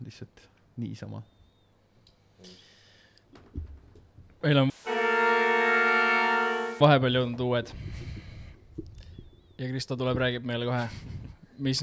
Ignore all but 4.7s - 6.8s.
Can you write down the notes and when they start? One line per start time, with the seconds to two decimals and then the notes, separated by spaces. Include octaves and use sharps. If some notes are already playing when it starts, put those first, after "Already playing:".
4.87 A3 A#3 F#4 A4 A#4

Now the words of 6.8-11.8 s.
vahepeal jõudnud uued. ja Kristo tuleb, räägib meile kohe, mis